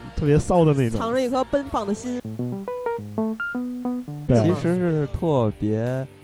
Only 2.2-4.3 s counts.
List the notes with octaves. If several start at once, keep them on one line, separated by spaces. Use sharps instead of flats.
A2
B2
G3
B4
A#4
G#2
A3
F6
B3
B3
D3